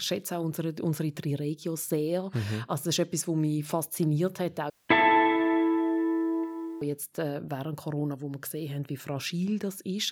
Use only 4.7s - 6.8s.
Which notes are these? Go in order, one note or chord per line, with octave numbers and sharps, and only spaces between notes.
E4 A4 E5 A5